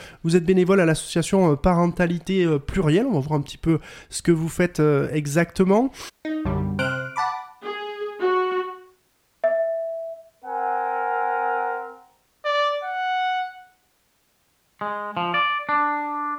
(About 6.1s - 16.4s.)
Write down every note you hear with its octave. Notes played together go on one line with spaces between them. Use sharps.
D#4
B1 F#2 D3 G3
C3 C5 F6 F#6 D7
F#5 A5 B5 D6
G#4
F#4
E5
C4 A#4 F#5 G#5
D5
F#5
G#3
F3
D5
D4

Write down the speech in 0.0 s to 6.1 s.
vous êtes bénévole à l'association Parentalité Plurielle. On va voir un petit peu ce que vous faites exactement.